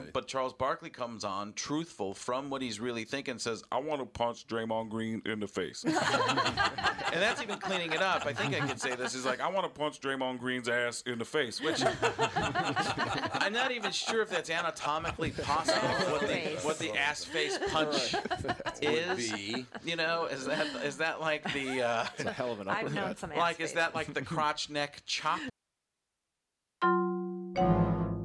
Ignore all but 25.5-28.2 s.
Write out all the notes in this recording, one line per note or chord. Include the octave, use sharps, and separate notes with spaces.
F#3 F4 C6
G#1 E3 F3 C#5 F#5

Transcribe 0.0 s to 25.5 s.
Right. But Charles Barkley comes on, truthful from what he's really thinking, says, I want to punch Draymond Green in the face. and that's even cleaning it up. I think I could say this He's like, I want to punch Draymond Green's ass in the face. which I'm not even sure if that's anatomically possible. What the, what the ass face punch is, be. You know, is that is that like the uh, It's a hell of an I've known some like is that like the crotch neck chop?